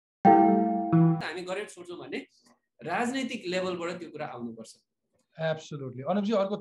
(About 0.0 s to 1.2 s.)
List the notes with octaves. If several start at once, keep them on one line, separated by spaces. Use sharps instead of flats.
G3 A3 E4 F5 G5
E3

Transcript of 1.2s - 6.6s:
हामी गरेर सोच्छौँ भने राजनैतिक लेभलबाट त्यो कुरा आउनुपर्छ। एब्सोल्युटली अनुपजी अर्को